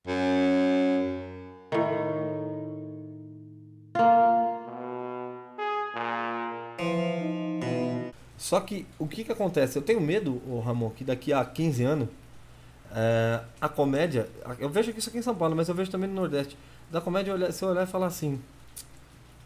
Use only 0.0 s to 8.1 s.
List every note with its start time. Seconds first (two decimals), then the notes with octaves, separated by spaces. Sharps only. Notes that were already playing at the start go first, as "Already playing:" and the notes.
0.07 F#2
1.72 A2 D#3
3.95 A#3 F4
4.66 B2
5.58 G#4
5.95 A#2
6.79 E3 F3
7.21 D#4
7.62 B2 E3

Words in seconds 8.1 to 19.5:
Só que o que que acontece? Eu tenho medo, ô Ramon, que daqui a 15 anos é, a comédia. Eu vejo isso aqui em São Paulo, mas eu vejo também no Nordeste. Da comédia olhar- você olhar e falar assim.